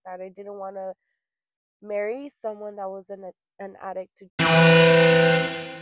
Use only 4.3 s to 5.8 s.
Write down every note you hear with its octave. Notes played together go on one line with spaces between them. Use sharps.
E3 C4 B4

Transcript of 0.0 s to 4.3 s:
that. I didn't want to marry someone that was an an addict to